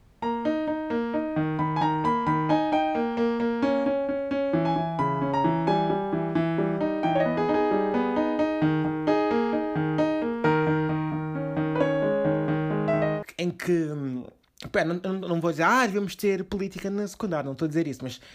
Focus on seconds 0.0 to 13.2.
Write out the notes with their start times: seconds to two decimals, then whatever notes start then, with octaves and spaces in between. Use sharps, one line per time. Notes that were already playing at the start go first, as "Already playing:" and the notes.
0.22 A#3 A#5
0.45 D#4
0.68 D#4
0.90 A#3
1.14 D#4
1.36 D#3
1.59 D#3 B5
1.76 G#5
1.81 D#3 A#5
2.04 A#3 B5
2.27 D#3 B5
2.49 D#4 G#5
2.72 D#4 G5
2.95 A#3
3.17 A#3
3.40 A#3
3.62 C#4
3.86 C#4
4.09 C#4
4.31 C#4
4.53 E3
4.65 G#5
4.76 E3
4.99 C#3 B5
5.22 C#4
5.34 A#5
5.44 E3
5.67 G3 G#5
5.90 G3
6.13 E3
6.35 E3
6.58 G3
6.81 D#4
7.03 E3 G5
7.15 C#5
7.20 D#5
7.26 B3
7.37 G#4
7.49 D#4
7.54 G#4
7.71 G3
7.94 B3
8.16 D#4
8.39 D#4
8.62 D#3
8.85 D#3
9.07 D#4 G#4
9.31 A#3
9.53 D#4
9.75 D#3
9.98 D#4
10.22 A#3
10.44 D#3 A#4
10.67 D#3
10.89 D#3
11.12 D#3
11.35 C#4
11.57 D#3
11.75 B4
11.80 C#4 C#5
12.02 G#3
12.25 D#3
12.48 D#3
12.70 G#3
12.88 E5
12.93 D#3
13.02 D#5